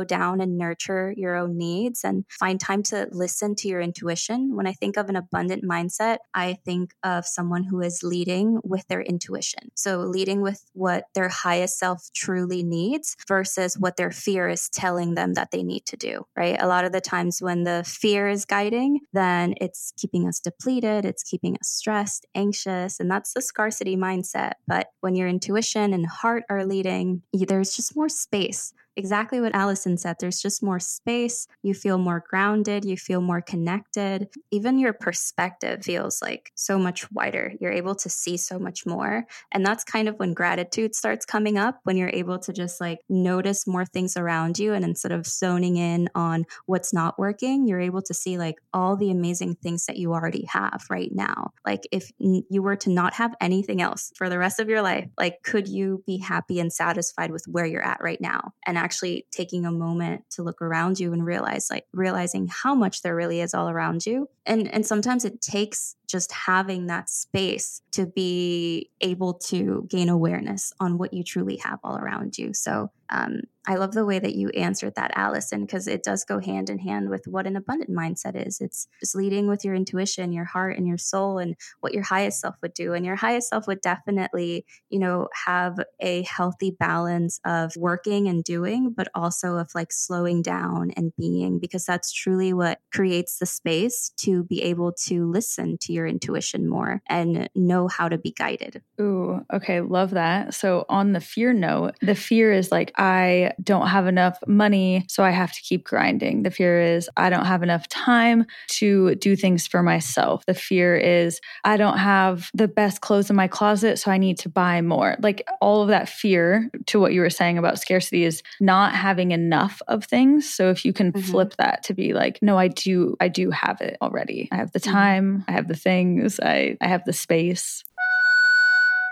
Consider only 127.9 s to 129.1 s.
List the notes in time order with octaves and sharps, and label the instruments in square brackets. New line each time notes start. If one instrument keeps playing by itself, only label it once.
[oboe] F#5